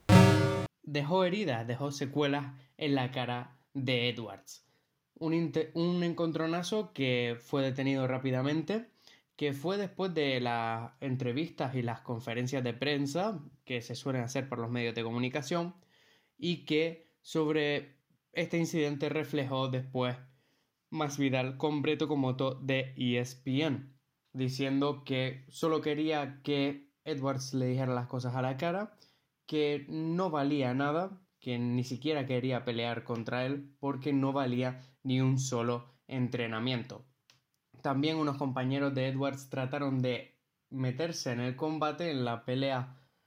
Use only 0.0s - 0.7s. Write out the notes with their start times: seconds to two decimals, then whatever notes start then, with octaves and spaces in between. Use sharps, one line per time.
0.09 G#2
0.12 F#3
0.15 C3